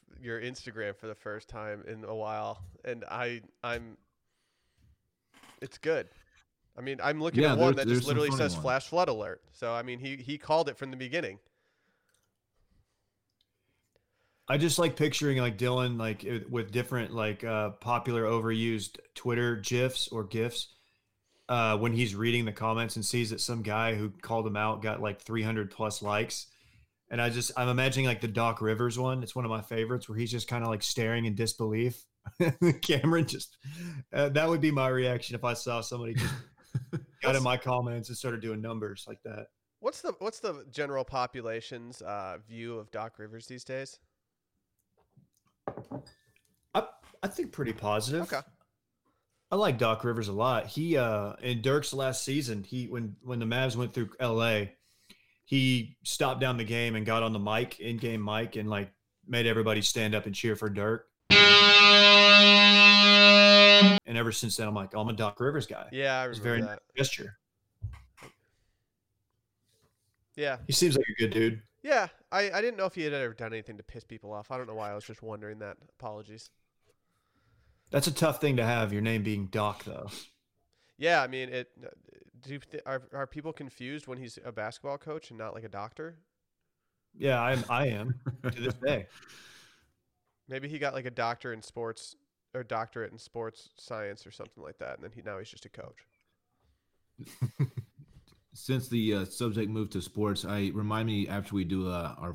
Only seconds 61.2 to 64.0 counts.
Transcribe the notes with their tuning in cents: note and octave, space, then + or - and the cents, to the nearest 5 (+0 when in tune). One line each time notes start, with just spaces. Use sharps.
G#3 -30